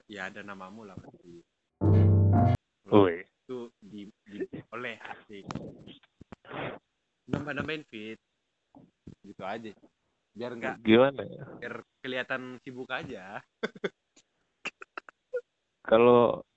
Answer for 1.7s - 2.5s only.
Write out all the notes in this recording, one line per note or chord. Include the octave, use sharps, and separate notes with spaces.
G2 E3 A3
B2 F5